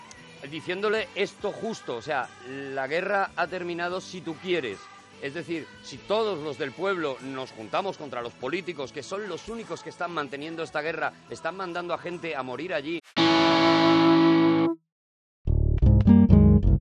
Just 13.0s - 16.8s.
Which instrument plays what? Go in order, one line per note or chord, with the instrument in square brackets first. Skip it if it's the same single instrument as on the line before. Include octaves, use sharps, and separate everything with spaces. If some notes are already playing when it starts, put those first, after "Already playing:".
[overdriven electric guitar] E3 C#4 [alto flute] E4
[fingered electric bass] D1
C2 G#2
F#2 G3 A#3
C2 F#2 D#3 G#3
F#1 C2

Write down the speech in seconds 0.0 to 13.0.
diciéndole esto justo, o sea, la guerra ha terminado si tú quieres. Es decir, si todos los del pueblo nos juntamos contra los políticos, que son los únicos que están manteniendo esta guerra, están mandando a gente a morir allí.